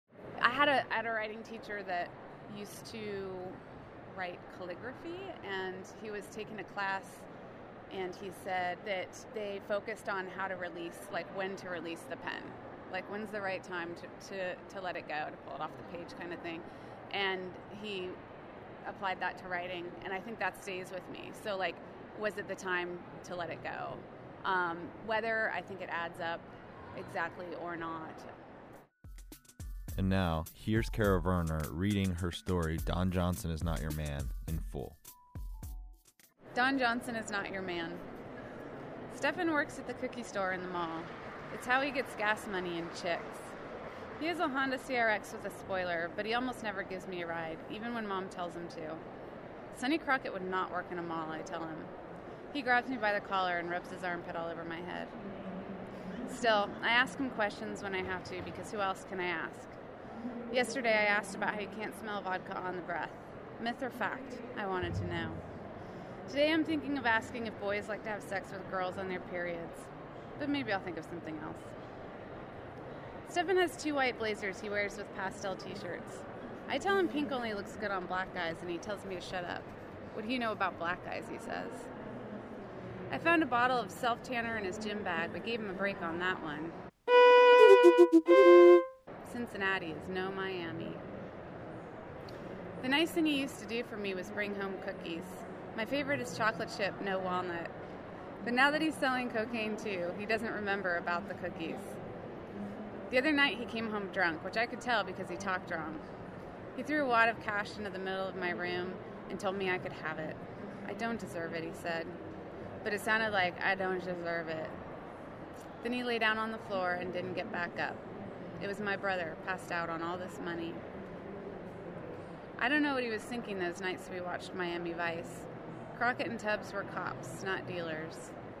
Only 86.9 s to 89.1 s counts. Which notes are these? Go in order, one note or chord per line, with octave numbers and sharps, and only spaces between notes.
B4
A4
G4
F4
F4
E4
F4 C5
G4
F4